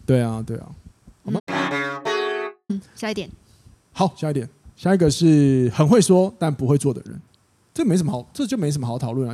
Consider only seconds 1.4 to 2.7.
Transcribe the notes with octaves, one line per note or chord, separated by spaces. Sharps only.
F2 A2 D3
C#3
A3 F#4 G#4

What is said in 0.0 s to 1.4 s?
对啊，对啊，好吗？